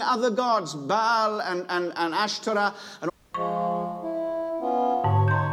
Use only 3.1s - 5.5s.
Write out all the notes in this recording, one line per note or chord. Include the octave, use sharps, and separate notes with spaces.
F3 G#3 C#6
E4
B3 C#4 F4
G#2 D3 C#5
D#4 C#5 C6 G6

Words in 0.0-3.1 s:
other gods, Baal and, and, and Ashtoreth, and